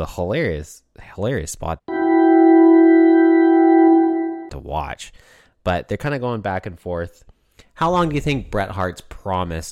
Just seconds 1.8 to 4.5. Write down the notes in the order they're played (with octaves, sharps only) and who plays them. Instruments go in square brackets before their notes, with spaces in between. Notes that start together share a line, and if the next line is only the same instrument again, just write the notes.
[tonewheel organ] E4 F#4 G5 B5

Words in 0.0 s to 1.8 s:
hilarious, hilarious spot